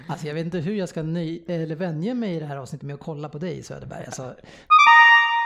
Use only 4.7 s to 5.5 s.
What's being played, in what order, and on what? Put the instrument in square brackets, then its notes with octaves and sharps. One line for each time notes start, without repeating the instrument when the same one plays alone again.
[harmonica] D#6
D6
A#5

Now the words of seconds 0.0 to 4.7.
Alltså jag vet inte hur jag ska nöj, eller vänja mig i det här avsnittet med att kolla på dig Söderberg. Alltså,